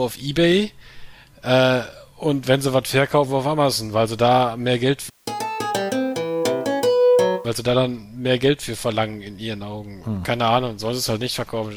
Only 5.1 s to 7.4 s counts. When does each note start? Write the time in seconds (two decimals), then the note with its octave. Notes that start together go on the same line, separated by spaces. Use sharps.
5.27 G#4
5.40 A4
5.60 G#4
5.75 G3
5.92 C4
6.16 E3
6.45 C3
6.66 C#4
6.83 B4
7.19 F#3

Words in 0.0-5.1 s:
auf Ebay äh, und wenn sie was verkaufen auf Amazon, weil sie da mehr Geld,